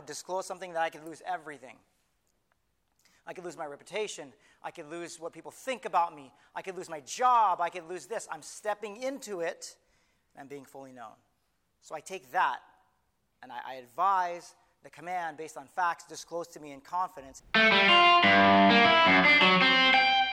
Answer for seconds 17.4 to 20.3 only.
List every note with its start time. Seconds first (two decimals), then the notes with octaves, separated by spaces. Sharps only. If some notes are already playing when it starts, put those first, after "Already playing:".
17.56 A3
17.72 G3
17.89 F4
18.24 G2
18.70 A#3
18.85 E4
19.06 F#2
19.25 D4
19.42 F#3
19.62 C4
19.94 G5